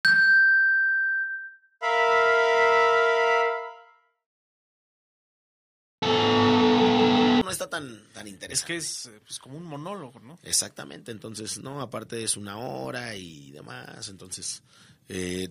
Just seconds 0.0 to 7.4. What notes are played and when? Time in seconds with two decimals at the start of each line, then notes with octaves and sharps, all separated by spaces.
0.05 G6
1.82 A#4 E5 F5 B5
6.03 B3 A4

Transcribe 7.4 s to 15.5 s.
no está tan, tan interesante. Es que es pues, como un monólogo, ¿no? Exactamente, entonces, no, aparte es una hora y demás, entonces, eh,